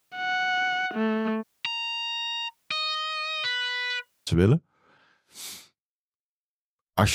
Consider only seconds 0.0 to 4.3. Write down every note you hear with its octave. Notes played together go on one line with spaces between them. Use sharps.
F#5
A3
A#5
D#5
B4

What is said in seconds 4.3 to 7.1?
ze willen. Als